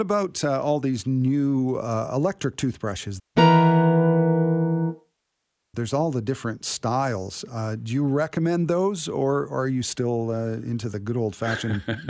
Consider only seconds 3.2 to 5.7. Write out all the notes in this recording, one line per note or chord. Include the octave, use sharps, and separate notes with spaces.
D#3 E3 B3 A#4 A#5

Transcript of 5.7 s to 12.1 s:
There's all the different styles. Uh, do you recommend those, or, or are you still uh, into the good old fashioned